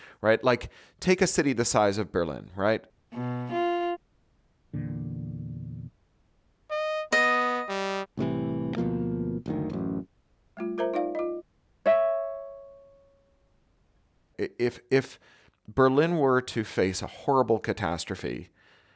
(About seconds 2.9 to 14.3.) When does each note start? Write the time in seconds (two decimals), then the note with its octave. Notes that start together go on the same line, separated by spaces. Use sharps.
3.13 B2
3.52 F4
4.73 E2 A#2 D3
6.71 D#5
7.12 B3 D#5
7.69 G3
8.17 C2 A2 C3 E3
8.77 D2 B2 F3 A#3
9.46 F#1 D2 D#3
9.70 A1 F#2
10.57 G3 A3 F4
10.78 F4 A#4 C5 E5 A#5
10.94 D#4 F4 D5 F5
11.15 F4 D#5
11.86 C#5 E5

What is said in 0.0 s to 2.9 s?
right? Like take a city the size of Berlin, right?